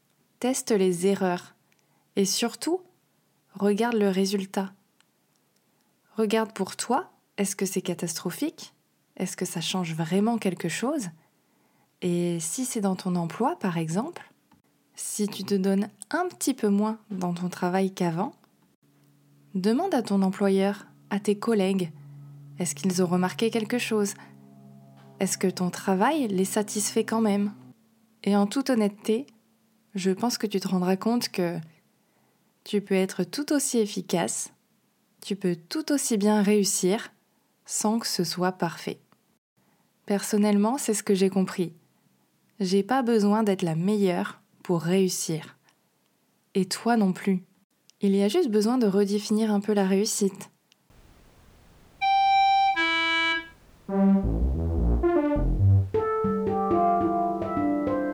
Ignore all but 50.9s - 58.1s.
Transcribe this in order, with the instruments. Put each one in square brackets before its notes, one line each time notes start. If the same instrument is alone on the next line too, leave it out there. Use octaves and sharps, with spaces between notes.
[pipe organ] G5
E4
[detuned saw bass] G3
A1
C2
E2
A#1
F4
D4
F1
G2
[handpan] A4
G3
G4
F4
E4
E5
D4
C5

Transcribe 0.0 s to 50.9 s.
teste les erreurs. Et surtout, regarde le résultat. Regarde pour toi, est-ce que c'est catastrophique? Est-ce que ça change vraiment quelque chose? Et si c'est dans ton emploi, par exemple, si tu te donnes un petit peu moins dans ton travail qu'avant, demande à ton employeur, à tes collègues, est-ce qu'ils ont remarqué quelque chose? Est-ce que ton travail les satisfait quand même? Et en toute honnêteté, je pense que tu te rendras compte que tu peux être tout aussi efficace, tu peux tout aussi bien réussir sans que ce soit parfait. Personnellement, c'est ce que j'ai compris. J'ai pas besoin d'être la meilleure pour réussir. Et toi non plus. Il y a juste besoin de redéfinir un peu la réussite.